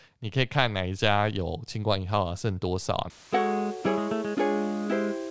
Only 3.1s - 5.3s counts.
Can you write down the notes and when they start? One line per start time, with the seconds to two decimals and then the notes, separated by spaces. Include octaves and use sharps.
3.33 G#3 F#4 A4 C#5 F#5
3.85 G3 E4 G#4 C#5
3.98 G#3
4.11 A3
4.25 G#3
4.37 G#3 D4 F4 G#4 C#5
4.89 E4 G4 C5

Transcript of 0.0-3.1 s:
你可以看哪一家有清冠一号啊，剩多少啊？